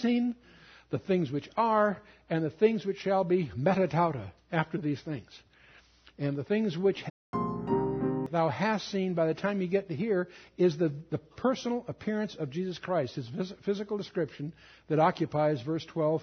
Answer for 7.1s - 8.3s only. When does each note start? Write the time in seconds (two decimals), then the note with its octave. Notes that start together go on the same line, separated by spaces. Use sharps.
7.33 C2 A#2 F3 G#3 C6
7.67 C2 C3 D#3 G3 C4 A#5
8.01 C3 D#3 G3 C4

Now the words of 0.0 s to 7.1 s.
seen, the things which are, and the things which shall be metatauta after these things. And the things which